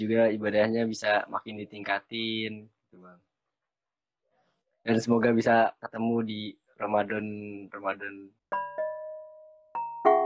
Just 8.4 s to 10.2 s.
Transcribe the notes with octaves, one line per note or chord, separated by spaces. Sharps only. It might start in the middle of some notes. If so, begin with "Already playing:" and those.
D5 B5
D#5
A#5
C#4 F4 G#4 E5 F#5 C#6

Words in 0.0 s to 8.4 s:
juga ibadahnya bisa makin ditingkatin gitu bang dan semoga bisa ketemu di Ramadan Ramadan